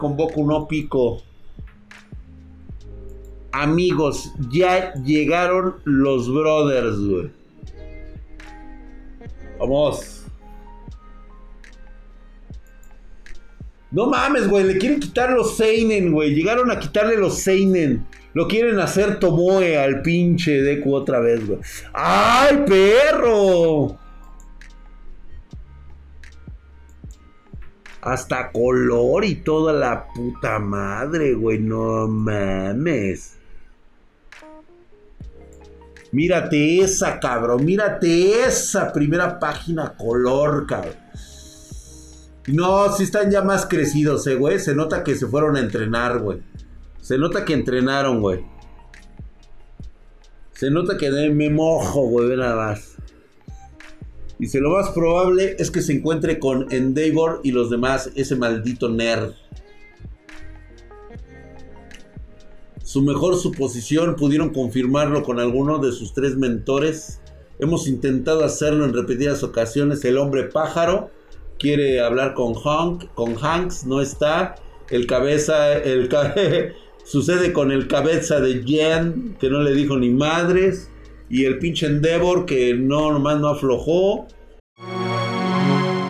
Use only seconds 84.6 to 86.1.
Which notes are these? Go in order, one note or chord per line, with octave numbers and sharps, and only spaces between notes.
A#2 F#3 C#6
C#3 F#3 C6